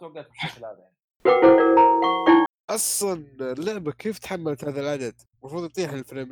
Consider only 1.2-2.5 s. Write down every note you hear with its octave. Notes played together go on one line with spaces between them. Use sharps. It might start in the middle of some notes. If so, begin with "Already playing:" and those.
F#4 A#4 B4 F#5 G5 D6
E4 A4 C5 F#5 D6
A#4 D5
A#5
F#5 C#6
D#4 E4 D5 G5 C#6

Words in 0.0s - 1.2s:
توقعت بالشكل هذا يعني.